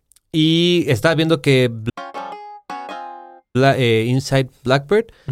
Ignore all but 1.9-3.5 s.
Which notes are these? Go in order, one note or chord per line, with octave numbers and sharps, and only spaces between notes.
C#4 F4 G5
F3 G3 G#3 C#4 A4
G#4
B3 C#4 F#4 C#5
C4 F4 D#5 G#5